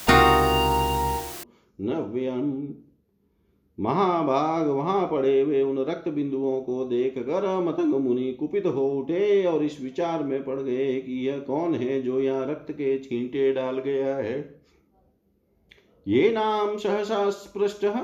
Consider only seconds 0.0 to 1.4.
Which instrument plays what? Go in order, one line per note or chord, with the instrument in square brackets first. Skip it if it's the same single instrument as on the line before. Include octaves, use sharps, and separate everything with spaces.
[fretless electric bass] C#2 C3 [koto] D#4 F4 F#4 [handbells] A#4 G5 [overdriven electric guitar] A#5